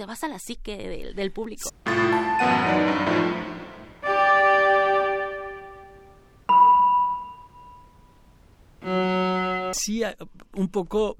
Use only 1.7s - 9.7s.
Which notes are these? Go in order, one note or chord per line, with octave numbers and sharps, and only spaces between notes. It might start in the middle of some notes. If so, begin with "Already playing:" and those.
C2 A2 F4 A6
A5
A1 F#2 B3 F#5 D#7
F#2 D#4 D5
G2
F#2 A2 F3 D#4 E4
G4 D5
B5
F#3